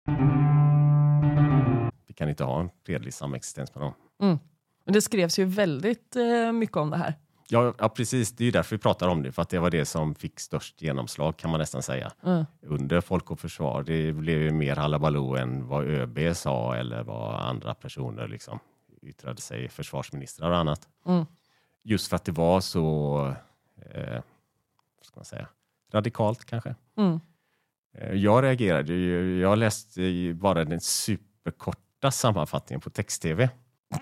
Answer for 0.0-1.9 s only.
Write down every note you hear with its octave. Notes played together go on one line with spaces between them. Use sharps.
D3
C3
D3
D3
D3
C3
A#2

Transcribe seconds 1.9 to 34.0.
vi kan inte ha en fredlig samexistens med dem. Mm. Men det skrevs ju väldigt eh, mycket om det här. Ja, ja, precis. Det är ju därför vi pratar om det, för att det var det som fick störst genomslag kan man nästan säga. Mm. Under Folk och Försvar. Det blev ju mer halabaloo än vad ÖB sa eller vad andra personer liksom yttrade sig, försvarsministrar och annat. Mm. Just för att det var så, eh, vad ska man säga, radikalt kanske. Mm. Eh, Jag reagerade ju, jag läste bara den superkorta sammanfattningen på text-tv.